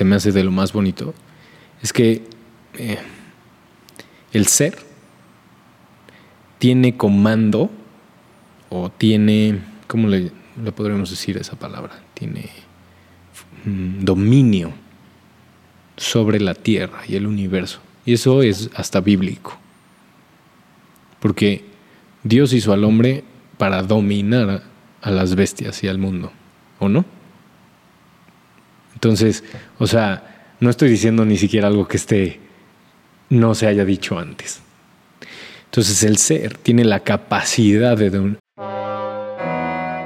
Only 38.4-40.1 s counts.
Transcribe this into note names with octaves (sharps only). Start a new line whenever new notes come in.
G#2 G3 C5
E2 E3 F#3 D#4 D#5